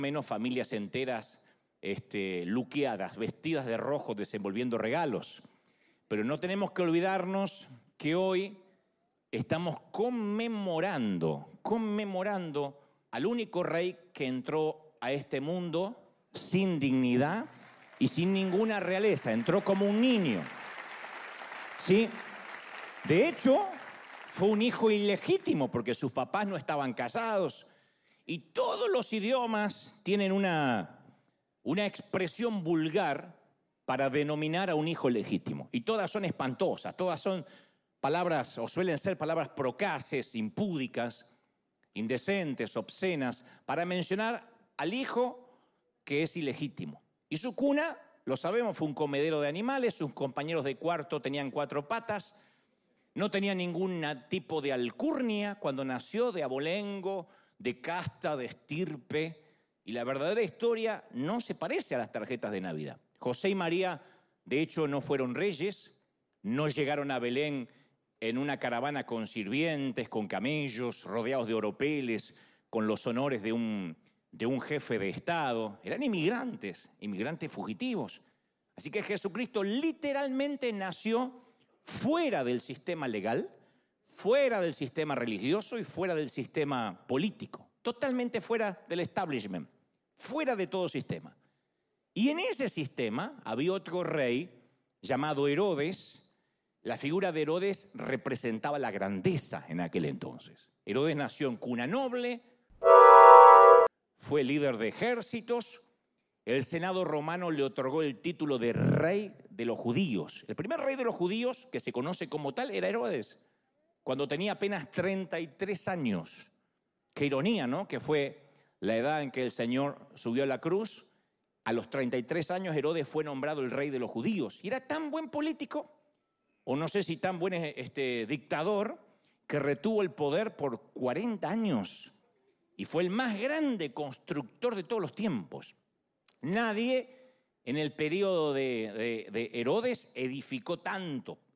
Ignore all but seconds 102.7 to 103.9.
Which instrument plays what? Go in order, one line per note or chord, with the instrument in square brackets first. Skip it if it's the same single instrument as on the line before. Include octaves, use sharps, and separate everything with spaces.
[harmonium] G4 A#4 B4 C#5 E5